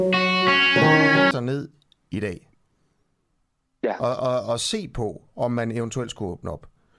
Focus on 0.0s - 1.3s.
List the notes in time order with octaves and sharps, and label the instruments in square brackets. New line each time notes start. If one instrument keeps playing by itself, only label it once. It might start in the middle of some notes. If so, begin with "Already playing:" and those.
Already playing: [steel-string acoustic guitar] F#3
[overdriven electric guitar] F#4
C#4
[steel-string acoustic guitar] F#3
D#3
F#3